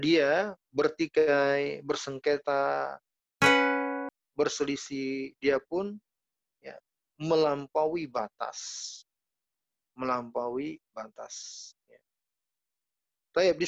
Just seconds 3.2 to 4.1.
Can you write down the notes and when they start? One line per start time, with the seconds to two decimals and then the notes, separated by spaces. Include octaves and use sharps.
3.42 C#4 B4 F#5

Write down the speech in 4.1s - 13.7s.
berselisih, dia pun ya, melampaui batas. Melampaui batas. Ya. Di